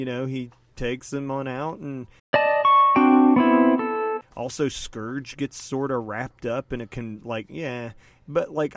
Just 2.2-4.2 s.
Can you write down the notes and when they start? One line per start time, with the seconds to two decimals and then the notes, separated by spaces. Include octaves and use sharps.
2.34 D5 D#5 A5
2.65 C#6
2.96 C4 D4 F#4 G5
3.36 B3 C4 E4
3.79 A4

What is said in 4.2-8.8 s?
also Scourge gets sort of wrapped up, and it can like yeah, but like